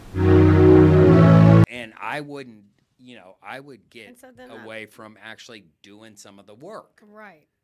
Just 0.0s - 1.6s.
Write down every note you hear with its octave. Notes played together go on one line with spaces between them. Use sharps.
F#2 D#3 F#3
A2 E3 A3 C#4